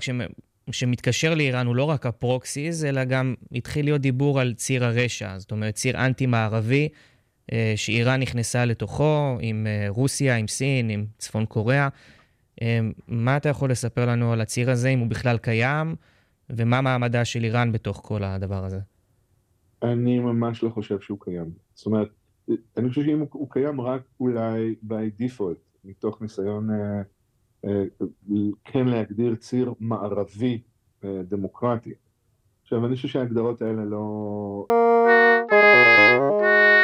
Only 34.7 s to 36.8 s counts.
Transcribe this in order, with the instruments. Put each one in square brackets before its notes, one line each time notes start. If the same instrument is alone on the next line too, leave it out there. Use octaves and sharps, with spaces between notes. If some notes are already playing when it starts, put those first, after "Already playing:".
Already playing: [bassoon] A#3
[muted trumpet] F#4
[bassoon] G#3 [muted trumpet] G#4
[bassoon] G#3
B2
A#2
G#2
B2
C#3
G#3
[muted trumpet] F#4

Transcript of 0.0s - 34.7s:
ש... שמתקשר לאיראן הוא לא רק הפרוקסיס, אלא גם התחיל להיות דיבור על ציר הרשע, זאת אומרת ציר אנטי-מערבי, אה, שאיראן נכנסה לתוכו עם רוסיה, עם סין, עם צפון קוריאה. מה אתה יכול לספר לנו על הציר הזה, אם הוא בכלל קיים, ומה מעמדה של איראן בתוך כל הדבר הזה? אני ממש לא חושב שהוא קיים. זאת אומרת, אני חושב שאם הוא, הוא קיים רק אולי by default, מתוך ניסיון אה, אה, כן להגדיר ציר מערבי אה, דמוקרטי. עכשיו, אני חושב שההגדרות האלה לא,